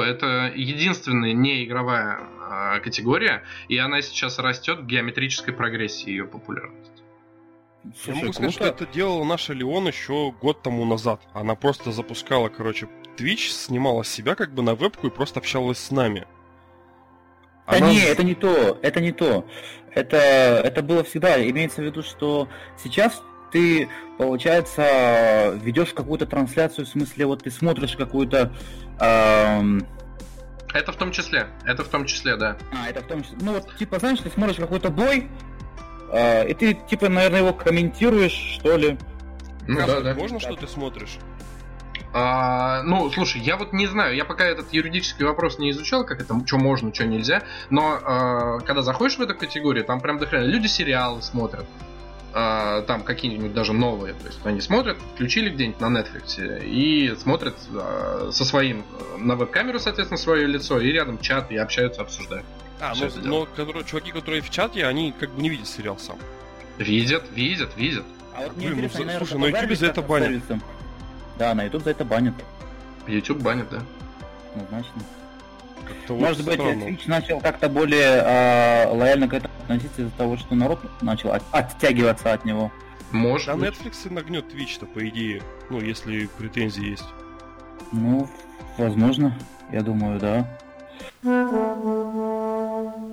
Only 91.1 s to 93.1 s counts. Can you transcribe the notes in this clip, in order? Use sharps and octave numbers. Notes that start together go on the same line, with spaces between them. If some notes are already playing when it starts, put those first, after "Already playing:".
B3
B3
A3
A3
A3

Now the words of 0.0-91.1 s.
Это единственная неигровая категория, и она сейчас растет в геометрической прогрессии ее популярности. Я могу сказать, что это делала наша Леон еще год тому назад. Она просто запускала, короче, Twitch, снимала себя как бы на вебку и просто общалась с нами. Да Она... не, это не то, это не то. Это, это было всегда. Имеется в виду, что сейчас ты, получается, ведешь какую-то трансляцию, в смысле, вот ты смотришь какую-то... Эм... Это в том числе, это в том числе, да. А, это в том числе. Ну вот, типа, знаешь, ты смотришь какой-то бой, э, и ты, типа, наверное, его комментируешь, что ли. Ну, да, да. Можно, что ты смотришь? А, ну, слушай, я вот не знаю, я пока этот юридический вопрос не изучал, как это, что можно, что нельзя, но а, когда заходишь в эту категорию, там прям дохрена люди сериалы смотрят, а, там какие-нибудь даже новые, то есть они смотрят, включили где-нибудь на Netflix и смотрят а, со своим, на веб-камеру, соответственно, свое лицо, и рядом чат, и общаются, обсуждают. А, но, но которые, чуваки, которые в чате, они как бы не видят сериал сам. Видят, видят, видят. А вот Блин, ну, слушай, на YouTube за это банят. Да, на YouTube за это банят. YouTube банят, да. Однозначно. Может быть, странно. Twitch начал как-то более э, лояльно к этому относиться из-за того, что народ начал от, оттягиваться от него. Может Да быть. Netflix и нагнет Twitch-то, по идее, ну, если претензии есть. Ну, возможно, я думаю, да.